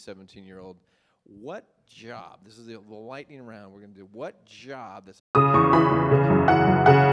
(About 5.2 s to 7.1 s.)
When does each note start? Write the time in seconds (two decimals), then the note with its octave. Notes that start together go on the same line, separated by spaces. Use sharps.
5.35 C#3 D#6
5.54 E2 C#6
5.73 E3 B5
5.91 E2
6.11 C#3
6.30 F#2
6.48 E3 F#5
6.67 F#2
6.86 C#3 F#5